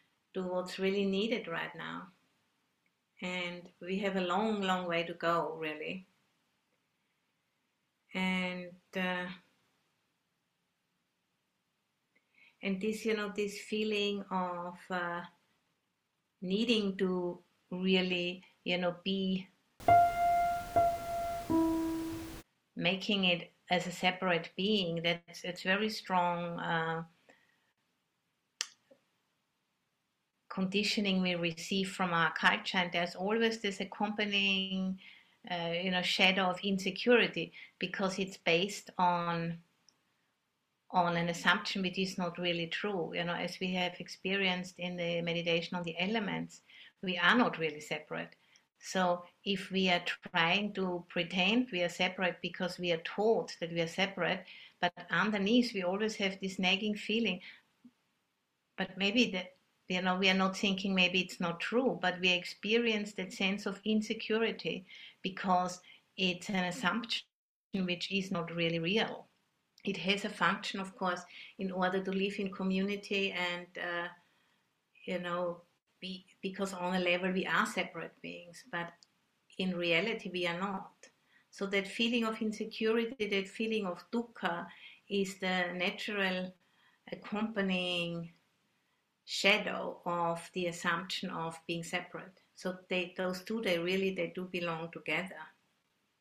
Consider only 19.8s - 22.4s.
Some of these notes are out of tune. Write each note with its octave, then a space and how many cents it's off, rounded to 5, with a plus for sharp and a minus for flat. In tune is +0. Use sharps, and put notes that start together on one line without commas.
F5 -10
F5 -35
E4 -20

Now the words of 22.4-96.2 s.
making it as a separate being that's it's very strong uh, conditioning we receive from our culture. And there's always this accompanying uh, you know shadow of insecurity because it's based on on an assumption which is not really true. You know, as we have experienced in the meditation on the elements, we are not really separate. So if we are trying to pretend we are separate because we are taught that we are separate, but underneath we always have this nagging feeling. But maybe that you know, we are not thinking maybe it's not true, but we experience that sense of insecurity because it's an assumption which is not really real. It has a function, of course, in order to live in community and, uh, you know, be, because on a level we are separate beings, but in reality we are not. So that feeling of insecurity, that feeling of dukkha, is the natural accompanying shadow of the assumption of being separate. So they, those two, they really, they do belong together.